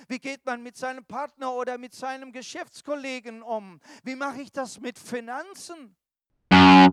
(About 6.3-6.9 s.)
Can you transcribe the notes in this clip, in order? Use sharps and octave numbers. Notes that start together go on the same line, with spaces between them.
F#2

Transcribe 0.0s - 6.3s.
Wie geht man mit seinem Partner oder mit seinem Geschäftskollegen um? Wie mache ich das mit Finanzen?